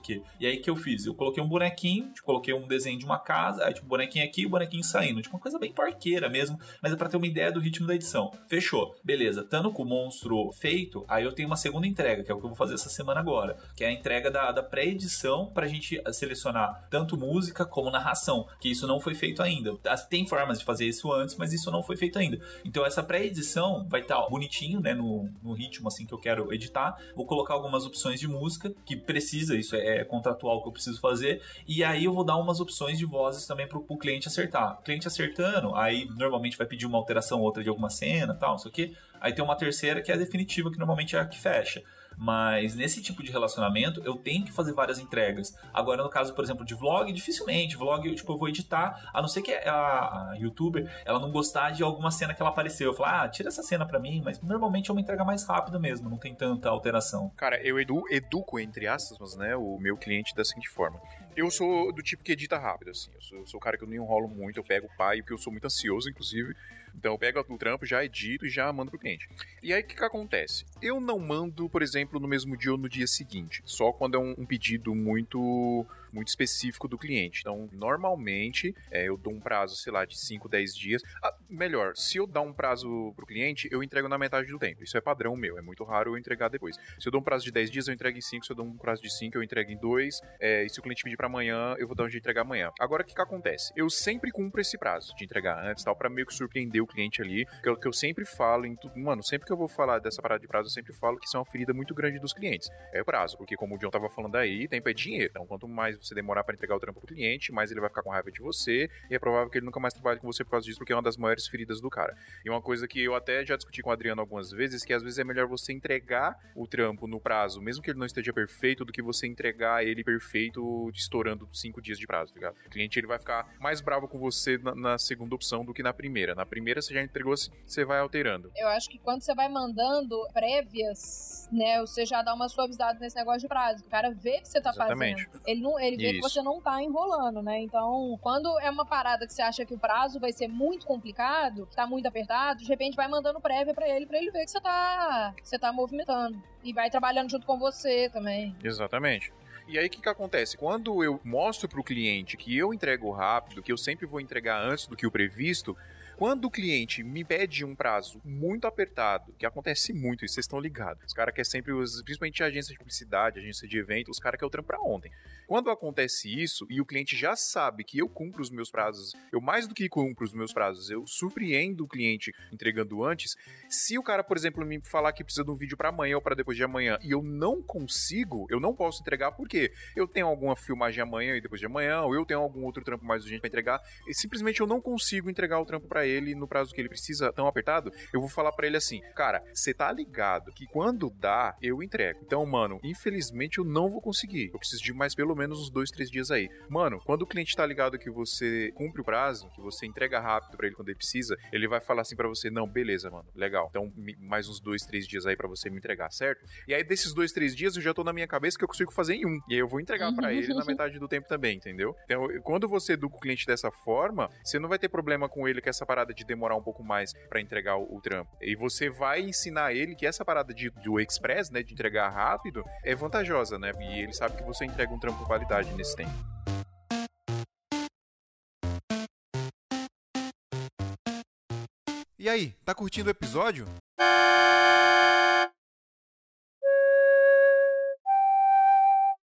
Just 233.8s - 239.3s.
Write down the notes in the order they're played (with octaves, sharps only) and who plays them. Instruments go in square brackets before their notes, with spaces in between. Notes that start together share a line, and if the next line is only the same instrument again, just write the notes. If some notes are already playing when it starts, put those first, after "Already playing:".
[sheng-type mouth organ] F4 D5 F#5 G#5 G6
[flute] C#5
G5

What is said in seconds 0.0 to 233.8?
o que. E aí que eu fiz? Eu coloquei um bonequinho, tipo, coloquei um desenho de uma casa, aí tipo, bonequinho aqui bonequinho saindo. Tipo, uma coisa bem parqueira mesmo, mas é pra ter uma ideia do ritmo da edição. Fechou. Beleza. Estando com o monstro feito, aí eu tenho uma segunda entrega, que é o que eu vou fazer essa semana agora, que é a entrega da, da pré-edição pra gente selecionar tanto música como narração, que isso não foi feito ainda. Tem formas de fazer isso antes, mas isso não foi feito ainda. Então essa pré-edição vai estar bonitinho, né, no, no ritmo assim que eu quero editar. Vou colocar algumas opções de música que precisa, isso é, é contratual que eu preciso fazer, e aí eu vou dar umas opções de vozes também pro, pro cliente acertar. O cliente acertando, aí normalmente vai pedir uma alteração ou outra de alguma cena, tal, não sei o que. Aí tem uma terceira que é a definitiva, que normalmente é a que fecha. Mas nesse tipo de relacionamento, eu tenho que fazer várias entregas. Agora, no caso, por exemplo, de vlog, dificilmente. Vlog, tipo, eu vou editar, a não ser que a, a youtuber ela não gostar de alguma cena que ela apareceu. Eu falo, ah, tira essa cena pra mim, mas normalmente é uma entrega mais rápida mesmo, não tem tanta alteração. Cara, eu edu, educo, entre aspas, né, o meu cliente da seguinte forma. Eu sou do tipo que edita rápido, assim. Eu sou, eu sou o cara que eu não enrolo muito, eu pego o pai, porque eu sou muito ansioso, inclusive. Então eu pego o trampo, já edito e já mando pro cliente. E aí o que, que acontece? Eu não mando, por exemplo, no mesmo dia ou no dia seguinte. Só quando é um, um pedido muito muito específico do cliente. Então, normalmente, é, eu dou um prazo, sei lá, de 5, 10 dias. Ah, melhor, se eu dar um prazo pro cliente, eu entrego na metade do tempo. Isso é padrão meu, é muito raro eu entregar depois. Se eu dou um prazo de 10 dias, eu entrego em 5. Se eu dou um prazo de 5, eu entrego em 2. É, e se o cliente pedir para amanhã, eu vou dar um de entregar amanhã. Agora, o que, que acontece? Eu sempre cumpro esse prazo de entregar antes, tal, para meio que surpreender o cliente ali. Que eu, que eu sempre falo em tudo. Mano, sempre que eu vou falar dessa parada de prazo, eu sempre falo que isso é uma ferida muito grande dos clientes. É o prazo, porque como o John tava falando aí, tempo é dinheiro. Então, quanto mais você demorar para entregar o trampo pro cliente, mais ele vai ficar com raiva de você. E é provável que ele nunca mais trabalhe com você por causa disso, porque é uma das maiores feridas do cara. E uma coisa que eu até já discuti com o Adriano algumas vezes, que às vezes é melhor você entregar o trampo no prazo, mesmo que ele não esteja perfeito, do que você entregar ele perfeito estourando cinco dias de prazo, tá ligado? O cliente ele vai ficar mais bravo com você na, na segunda opção do que na primeira. Na primeira você já entregou, você vai alterando. Eu acho que quando você vai mandando prévias, né, você já dá uma suavizada nesse negócio de prazo. O cara vê que você tá Exatamente. fazendo. Ele, não, ele vê que Isso. você não tá enrolando, né? Então, quando é uma parada que você acha que o prazo vai ser muito complicado, que tá muito apertado, de repente vai mandando prévia pra ele, pra ele ver que você tá, que você tá movimentando. E vai trabalhando junto com você também. Exatamente. E aí o que, que acontece? Quando eu mostro pro cliente que eu entrego rápido, que eu sempre vou entregar antes do que o previsto, quando o cliente me pede um prazo muito apertado, que acontece muito, e vocês estão ligados. Os caras querem sempre, os, principalmente agência de publicidade, agência de evento, os caras querem o trampo pra ontem. Quando acontece isso e o cliente já sabe que eu cumpro os meus prazos, eu mais do que cumpro os meus prazos, eu surpreendo o cliente entregando antes. Se o cara, por exemplo, me falar que precisa de um vídeo pra amanhã ou pra depois de amanhã e eu não consigo, eu não posso entregar porque eu tenho alguma filmagem amanhã e depois de amanhã, ou eu tenho algum outro trampo mais urgente pra entregar, e simplesmente eu não consigo entregar o trampo ele no prazo que ele precisa tão apertado, eu vou falar pra ele assim: "Cara, você tá ligado que quando dá, eu entrego". Então, mano, infelizmente eu não vou conseguir. Eu preciso de mais pelo menos uns dois, três dias aí. Mano, quando o cliente tá ligado que você cumpre o prazo, que você entrega rápido pra ele quando ele precisa, ele vai falar assim pra você: "Não, beleza, mano. Legal. Então, mais uns dois, três dias aí pra você me entregar, certo?" E aí desses dois, três dias eu já tô na minha cabeça que eu consigo fazer em um. E aí eu vou entregar pra ele na metade do tempo também, entendeu? Então, quando você educa o cliente dessa forma, você não vai ter problema com ele que essa parada parada de demorar um pouco mais para entregar o, o, trampo. E você vai ensinar ele que essa parada de, do express, né, de entregar rápido, é vantajosa, né? E ele sabe que você entrega um trampo com qualidade nesse tempo. E aí, tá curtindo o episódio?